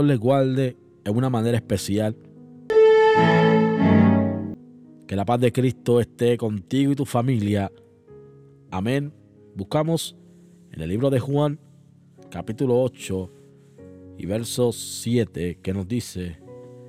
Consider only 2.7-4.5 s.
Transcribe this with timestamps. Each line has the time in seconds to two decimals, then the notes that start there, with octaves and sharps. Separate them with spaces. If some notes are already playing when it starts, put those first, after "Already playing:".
Already playing: A4
3.15 A2 E3 A3 C#4
3.77 G2 D#3 F#3 A3 C#4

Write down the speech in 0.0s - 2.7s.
le guarde en una manera especial.